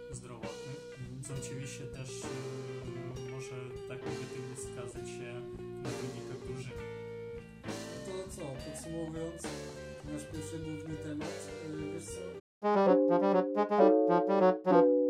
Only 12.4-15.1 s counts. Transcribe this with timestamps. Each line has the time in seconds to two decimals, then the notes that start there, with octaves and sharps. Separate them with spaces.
12.63 G#3
12.75 G3
12.86 F#3 D4 G4 C5
13.10 F3
13.21 G3
13.33 F#3
13.56 G#3
13.70 G#3
13.78 G3 D#4 F#4 A4 C#5 F5
14.09 F3
14.28 G3
14.40 F#3
14.66 F#3
14.70 F3 D4 F#4 B4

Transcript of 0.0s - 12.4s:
zdrowotnych Mhm. co oczywiście też y, może tak negatywnie skazać się na wynikach drużyny. To co, podsumowując nasz pierwszy główny temat, yy, wiesz co,